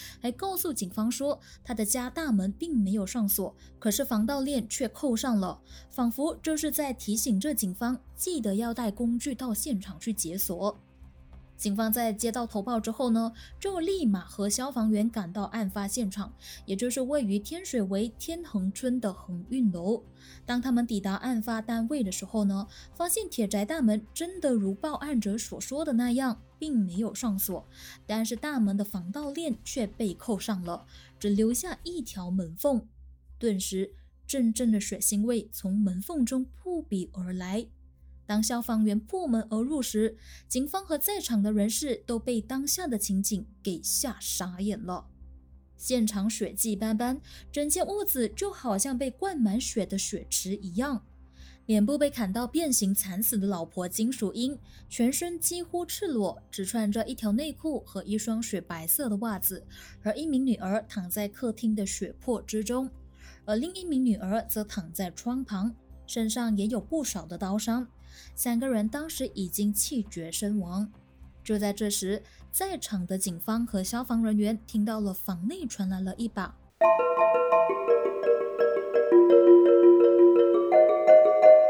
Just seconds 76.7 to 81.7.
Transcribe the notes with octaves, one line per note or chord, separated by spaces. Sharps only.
E5 A5 C6
B4
E5 A5 C6
B4
E5 A5 C6
G4
A#4 D5
G4
A#4 D5
G4
A#4 D5
G4
A#4 D5
F4
A#4 C#5
F4
A#4 C#5
F4
A#4 C#5
F4
A#4 C#5
G#4
C5 D#5 F#5
G#4
C5 D#5 F#5
G#4
C5 D#5 F#5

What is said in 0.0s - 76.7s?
还告诉警方说他的家大门并没有上锁，可是防盗链却扣上了，仿佛这是在提醒着警方记得要带工具到现场去解锁。警方在接到投报之后呢，就立马和消防员赶到案发现场，也就是位于天水围天恒村的恒运楼。当他们抵达案发单位的时候呢，发现铁宅大门真的如报案者所说的那样，并没有上锁，但是大门的防盗链却被扣上了，只留下一条门缝。顿时，阵阵的血腥味从门缝中扑鼻而来。当消防员破门而入时，警方和在场的人士都被当下的情景给吓傻眼了。现场血迹斑斑，整间屋子就好像被灌满血的血池一样。脸部被砍到变形惨死的老婆金淑英，全身几乎赤裸，只穿着一条内裤和一双雪白色的袜子，而一名女儿躺在客厅的血泊之中，而另一名女儿则躺在窗旁，身上也有不少的刀伤。三个人当时已经气绝身亡。就在这时，在场的警方和消防人员听到了房内传来了一把